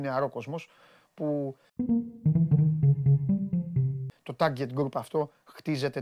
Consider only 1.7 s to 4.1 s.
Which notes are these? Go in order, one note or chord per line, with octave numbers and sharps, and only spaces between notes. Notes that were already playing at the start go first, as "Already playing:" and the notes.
B3
A#3
D#3
E3
D3
D#3
C#3
C#3
G3
F3
C3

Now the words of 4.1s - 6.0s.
το target group αυτό χτίζεται